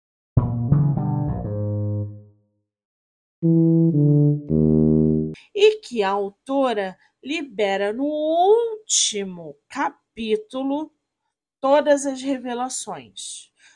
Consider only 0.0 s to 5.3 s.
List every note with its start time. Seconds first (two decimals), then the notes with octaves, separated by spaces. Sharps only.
0.37 A#2
0.71 C#3 E3 F#3 B3
0.95 G2 B2 D3 G3
1.28 A#1 G2
1.44 G#2
3.43 E3
3.93 D3
4.50 D#2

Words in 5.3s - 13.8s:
e que a autora libera no último capítulo todas as revelações.